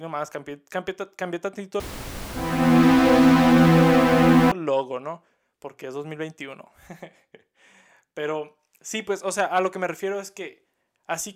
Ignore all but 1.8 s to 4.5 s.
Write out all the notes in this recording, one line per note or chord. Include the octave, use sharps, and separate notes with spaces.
E3 B3 C4